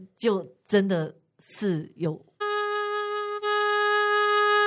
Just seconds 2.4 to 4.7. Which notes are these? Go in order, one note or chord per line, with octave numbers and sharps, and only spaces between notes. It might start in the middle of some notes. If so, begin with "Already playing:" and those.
Already playing: G#4
G#4